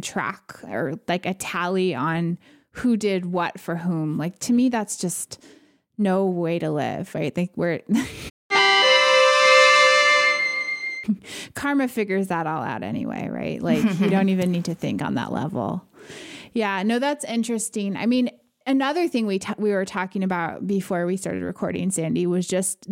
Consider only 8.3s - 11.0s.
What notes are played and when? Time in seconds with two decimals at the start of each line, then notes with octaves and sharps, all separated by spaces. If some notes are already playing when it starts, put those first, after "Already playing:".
8.51 G4 B5 C7
8.83 C5 D5 E6
9.41 C7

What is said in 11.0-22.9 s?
karma figures that all out anyway, right? Like you don't even need to think on that level. Yeah, no, that's interesting. I mean, another thing we ta- we were talking about before we started recording, Sandy, was just